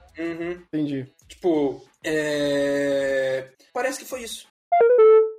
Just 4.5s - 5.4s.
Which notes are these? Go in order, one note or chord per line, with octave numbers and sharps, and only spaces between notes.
F5
A#4
B4
A4